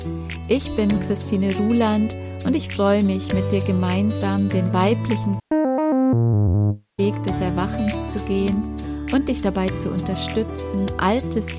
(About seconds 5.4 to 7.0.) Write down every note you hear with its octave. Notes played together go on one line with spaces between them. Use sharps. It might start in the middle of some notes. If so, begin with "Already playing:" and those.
D#4
C4
D#4
C4
A#2
G#2
F2
G#2